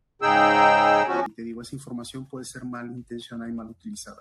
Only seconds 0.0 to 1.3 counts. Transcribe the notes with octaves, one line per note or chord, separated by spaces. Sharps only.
G#2 C#3 D#4 G#4 G5 E6
E2 F3 C#4 F#4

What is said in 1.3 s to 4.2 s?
Y te digo, esa información puede ser mal intencionada y mal utilizada.